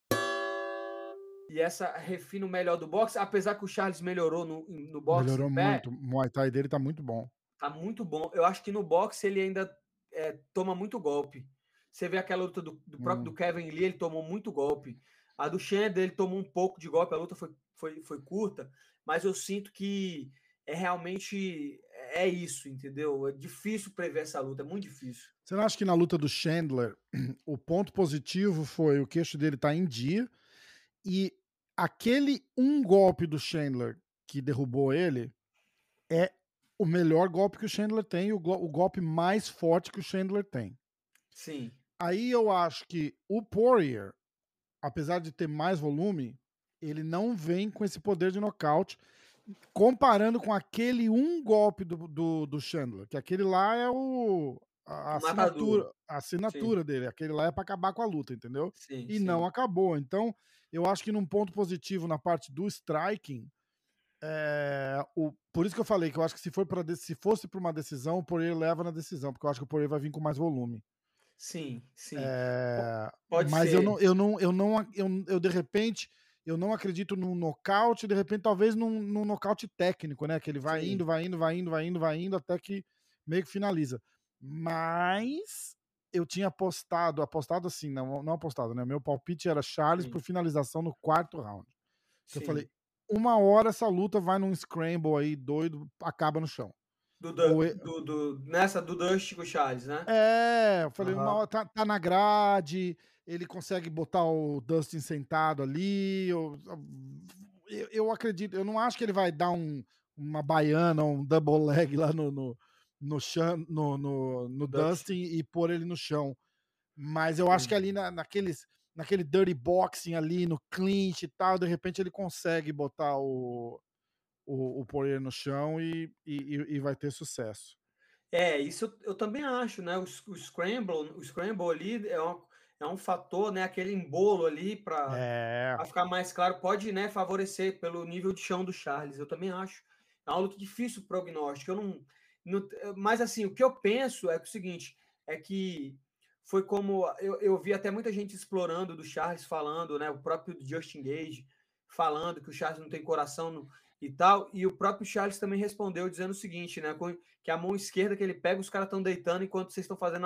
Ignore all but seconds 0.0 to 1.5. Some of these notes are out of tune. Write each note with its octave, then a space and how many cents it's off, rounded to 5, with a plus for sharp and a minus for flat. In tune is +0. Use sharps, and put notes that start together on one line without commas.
E4 +45 G4 +0 C#5 +35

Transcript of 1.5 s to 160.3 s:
e essa refino melhor do boxe, apesar que o Charles melhorou no, no boxe. Melhorou muito. O Muay Thai dele tá muito bom. Tá muito bom. Eu acho que no boxe ele ainda é, toma muito golpe. Você vê aquela luta do, do próprio hum. do Kevin Lee, ele tomou muito golpe. A do Chandler, ele tomou um pouco de golpe, a luta foi, foi, foi curta, mas eu sinto que é realmente é isso, entendeu? É difícil prever essa luta, é muito difícil. Você não acha que na luta do Chandler, o ponto positivo foi o queixo dele tá em dia e aquele um golpe do Chandler que derrubou ele é o melhor golpe que o Chandler tem, o, o golpe mais forte que o Chandler tem. Sim. Aí eu acho que o Poirier, apesar de ter mais volume, ele não vem com esse poder de nocaute, comparando com aquele um golpe do, do, do Chandler, que aquele lá é o a, assinatura, a assinatura dele, aquele lá é para acabar com a luta, entendeu? Sim, e sim. não acabou. Então, eu acho que num ponto positivo na parte do striking, é, o, por isso que eu falei que eu acho que se, for pra, se fosse para uma decisão, o Poirier leva na decisão, porque eu acho que o Poirier vai vir com mais volume. Sim, sim. É, Pode mas ser. eu não, eu não, eu não, eu, eu de repente, eu não acredito num nocaute, de repente, talvez num, num nocaute técnico, né? Que ele vai sim. indo, vai indo, vai indo, vai indo, vai indo, até que meio que finaliza. Mas eu tinha apostado, apostado assim, não, não apostado, né? Meu palpite era Charles Sim. por finalização no quarto round. Então eu falei, uma hora essa luta vai num scramble aí doido, acaba no chão. Do, do, do, do, nessa do Dust com o Charles, né? É, eu falei, uhum. uma hora tá, tá, na grade, ele consegue botar o Dustin sentado ali. Eu, eu, eu, acredito, eu não acho que ele vai dar um, uma baiana, um double leg lá no, no, no, chão, no, no, no Dustin e pôr ele no chão. Mas eu acho que ali na, naqueles, naquele dirty boxing ali, no clinch e tal, de repente ele consegue botar o, o, o Poirier no chão e, e, e, vai ter sucesso. É, isso eu, eu também acho, né? O, o, scramble, o scramble ali é um, é um fator, né? Aquele embolo ali para é. ficar mais claro, pode né, favorecer pelo nível de chão do Charles. Eu também acho. É uma luta difícil prognóstico. Eu não, não, mas assim, o que eu penso é, que o seguinte: é que foi como eu, eu vi até muita gente explorando do Charles falando, né? O próprio Justin Gage falando que o Charles não tem coração. No, e tal. E o próprio Charles também respondeu dizendo o seguinte, né? Que a mão esquerda que ele pega, os caras estão deitando enquanto vocês estão fazendo